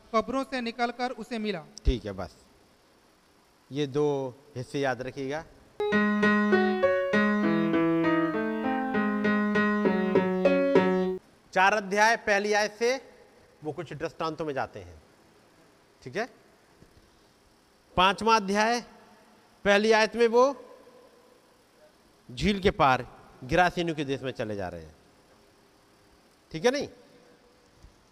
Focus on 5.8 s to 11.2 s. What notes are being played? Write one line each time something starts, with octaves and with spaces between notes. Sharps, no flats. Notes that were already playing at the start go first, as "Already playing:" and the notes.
Already playing: G#4
G#3
G#3
F#4
C#5
G#3
E3
E3
D#4
A3
C4
G#3
G#3
G#3
F#3
F#3
C#4
F#3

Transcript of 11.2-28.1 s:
चार अध्याय पहली आयत से वो कुछ दृष्टांतों में जाते हैं। ठीक है? पांचवा अध्याय पहली आयत में वो झील के पार गिरासीनु के देश में चले जा रहे हैं। ठीक है नहीं?